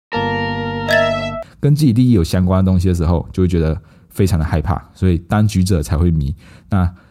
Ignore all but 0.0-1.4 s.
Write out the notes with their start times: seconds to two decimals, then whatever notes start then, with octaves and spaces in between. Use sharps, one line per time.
0.13 G1 A#3 A#4 A5
0.89 D#5 E5 G#6 A6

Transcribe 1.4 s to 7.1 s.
跟自己利益有相关的东西的时候，就会觉得。”非常的害怕，所以当局者才会迷。那